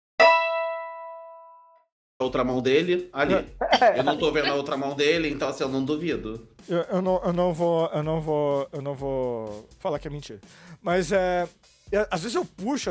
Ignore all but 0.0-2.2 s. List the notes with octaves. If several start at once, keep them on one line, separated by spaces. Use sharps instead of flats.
E5 B5